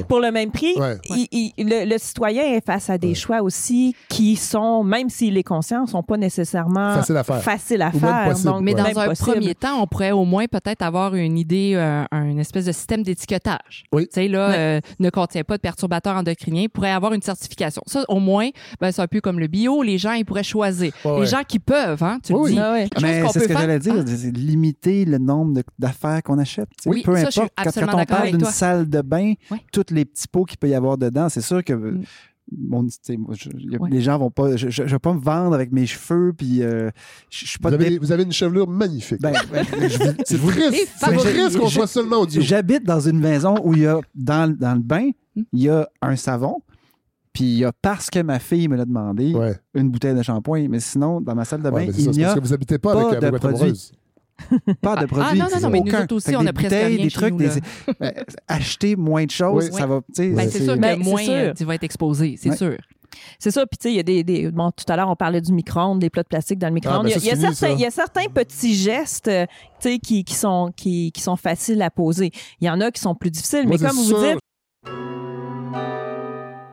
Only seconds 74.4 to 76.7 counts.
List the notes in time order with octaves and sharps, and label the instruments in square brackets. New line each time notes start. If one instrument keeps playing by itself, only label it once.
[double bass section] C3 B3 [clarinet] F#4 [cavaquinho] C#5 E5
[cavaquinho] F#4 G4 D#6 [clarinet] A4 [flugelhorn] D#5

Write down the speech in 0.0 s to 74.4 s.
pour le même prix, Ouais. il- il- le, le citoyen est face à des Ouais. choix aussi qui sont, même s'il est conscient, sont pas nécessairement Facile à faire. faciles à faire. possible. Donc, Mais Ouais. dans un possible. premier temps, on pourrait au moins peut-être avoir une idée, euh, un espèce de système d'étiquetage. Oui. Tu sais, là, Ouais. euh, ne contient pas de perturbateurs endocriniens, pourrait avoir une certification. Ça, au moins, ben, c'est un peu comme le bio, les gens, ils pourraient choisir. Ouais, ouais. Les gens qui peuvent, hein, tu Oui, le oui. dis. Ah Mais c'est ce que j'allais dire, Ah. c'est limiter le nombre d'affaires qu'on achète. Oui, Peu ça, je suis. Quand- absolument quand, on d'accord parle d'une salle de bain, Ouais. tous les petits pots qu'il peut y avoir dedans, c'est sûr que Mm. bon, moi, je- Ouais. les gens vont pas. Je, je, je vais pas me vendre avec mes cheveux, puis euh, je je suis pas Vous avez, vous avez une chevelure magnifique. Ben, ben, c'est vous- triste. Triste qu'on soit seulement audio. J'habite dans une maison où il y a, dans, dans le bain, Hmm. il y a un savon, puis il y a, parce que ma fille me l'a demandé, Ouais. une bouteille de shampoing. Mais sinon, dans ma salle de bain, Ouais, il n'y parce a que vous habitez pas, pas avec la de. pas de produits. non, non, non, mais nous aucun. autres aussi, on des a presque rien des chez trucs, nous, des- ben, acheter moins de choses, Oui. ça va. tu sais, Ben, c'est sûr que Ben, moins sûr. euh, tu vas être exposé, c'est Ouais. sûr. C'est ça. Puis, tu sais, il y a des, des- Bon, tout à l'heure, on parlait du micro-ondes, des plats de plastique dans le micro-ondes. ben, il, y a- ça, il il y a certains petits gestes, euh, qui, qui, sont, qui, qui sont faciles à poser. Il y en a qui sont plus difficiles. Moi, mais c'est comme vous ça, dites.